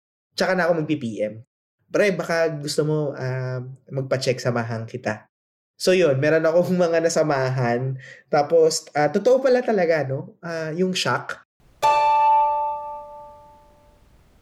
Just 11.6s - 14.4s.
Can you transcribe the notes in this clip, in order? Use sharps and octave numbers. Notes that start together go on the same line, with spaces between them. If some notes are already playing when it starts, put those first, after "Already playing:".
D5 A5